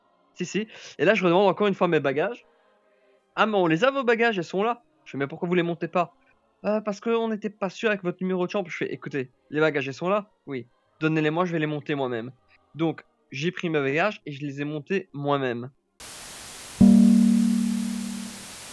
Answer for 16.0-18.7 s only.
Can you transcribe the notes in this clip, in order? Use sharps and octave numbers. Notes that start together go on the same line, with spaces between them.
G3 A#3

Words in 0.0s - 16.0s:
Si, si. Et là, je redemande encore une fois mes bagages. Ah, mais on les a, vos bagages, ils sont là. Je fais, mais pourquoi vous les montez pas? Euh, Parce qu'on n'était pas sûr avec votre numéro de chambre. Je fais, écoutez, les bagages, ils sont là Oui. Donnez-les-moi, je vais les monter moi-même. Donc, j'ai pris mes bagages et je les ai montés moi-même.